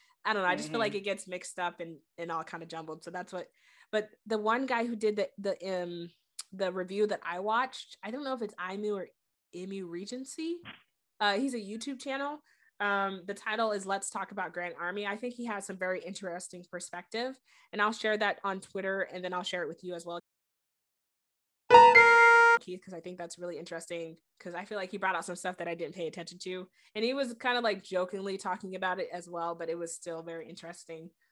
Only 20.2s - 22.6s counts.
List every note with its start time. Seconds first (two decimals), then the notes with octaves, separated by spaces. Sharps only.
21.70 B4 A5 A#5
21.95 A#4 C7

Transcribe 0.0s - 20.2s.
I don't know. I just mm-hmm. feel like mm-hmm. it gets mixed up and and all kind of jumbled. So that's what. But the one guy who did the the um the review that I watched, I don't know if it's IMU or IMU Regency. Uh, he's a YouTube channel. Um, the title is Let's Talk About Grand Army. I think he has some very interesting perspective, and I'll share that on Twitter and then I'll share it with you as well,